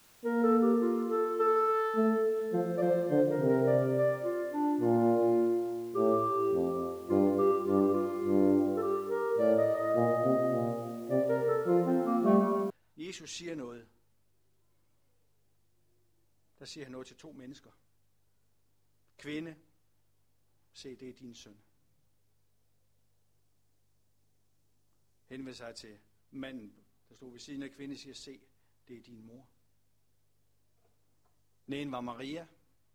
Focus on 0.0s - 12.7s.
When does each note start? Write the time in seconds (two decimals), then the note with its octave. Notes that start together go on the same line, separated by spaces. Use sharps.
0.25 A#3 A#4
0.43 A4
0.62 G4
0.81 F4
1.10 A4
1.39 A4
1.96 A3
2.53 F3 C5
2.78 D5
2.81 F3 C5
3.10 D3 C5
3.29 A#4
3.39 C3
3.48 A#4
3.67 D5
3.97 D5
4.24 F4
4.53 D4
4.81 A#2 F4
5.95 A2 G4
6.53 F2
7.09 G2 F4
7.39 G4
7.67 G2 F4
7.80 G4
7.94 F4
8.25 G2
8.77 A4
8.82 G4
9.10 A#4
9.38 A2 D5
9.58 D#5
9.76 D#5
9.95 A#2
10.24 C3
10.53 A#2
11.10 C3 D5
11.29 A#4
11.48 A4
11.66 F3 F4
11.86 C4
12.05 A#3
12.24 G3 A3
12.43 G3